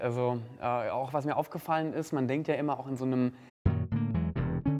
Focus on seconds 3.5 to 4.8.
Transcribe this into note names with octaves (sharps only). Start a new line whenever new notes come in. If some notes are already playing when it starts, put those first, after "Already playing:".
F#2 A#2 D#3 F#3
A2 D3 G#3 A#3
E2 E3 F#3 G#3
E1 E2 G2 C3
D3 C#4